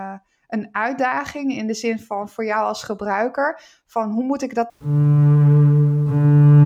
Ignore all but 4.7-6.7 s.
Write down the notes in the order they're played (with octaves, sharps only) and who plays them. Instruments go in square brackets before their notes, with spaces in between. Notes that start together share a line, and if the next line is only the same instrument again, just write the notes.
[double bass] D3
D3